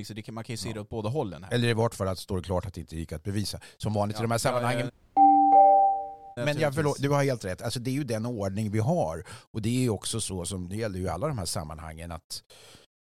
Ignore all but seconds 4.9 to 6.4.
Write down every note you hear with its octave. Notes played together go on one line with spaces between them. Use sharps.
D4 G5
A#4 D5 G5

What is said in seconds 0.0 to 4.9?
Så det kan, man kan ju se ja. det åt båda hållen. Här. Eller i vart fall att det står klart att det inte gick att bevisa. Som vanligt ja, i de här sammanhangen.